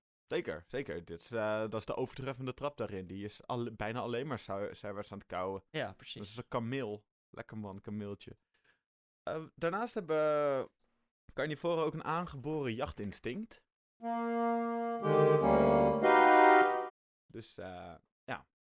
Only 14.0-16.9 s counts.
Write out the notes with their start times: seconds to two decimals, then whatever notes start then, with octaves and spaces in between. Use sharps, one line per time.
14.01 A#3
15.02 D3 D#3 G#3 G4
15.42 D2 G3 A#3 C#4
16.03 D#4 F#4 G4 B4 D#5 F5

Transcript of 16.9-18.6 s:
Dus eh, ja,